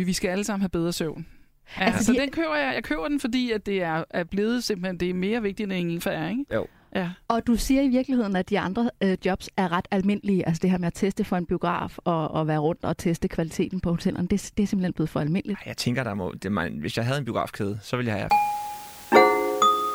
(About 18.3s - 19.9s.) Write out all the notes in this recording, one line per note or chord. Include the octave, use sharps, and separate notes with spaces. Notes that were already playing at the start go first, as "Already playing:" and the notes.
G#5
D4 E4 F4 G#4 C5 F#5
D#6